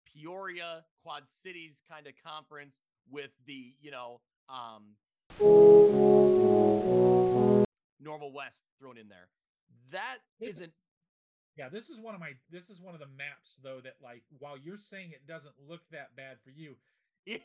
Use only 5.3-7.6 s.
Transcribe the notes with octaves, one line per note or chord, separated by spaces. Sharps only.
C#3 E3 G#3 G#4
C#3 G#3 F#4
A2 G#3
B2 F#3 F#4
B2 G#3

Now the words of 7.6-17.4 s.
Normal West thrown in there. That isn't yeah, this is one of my this is one of the maps though that like while you're saying it doesn't look that bad for you, it,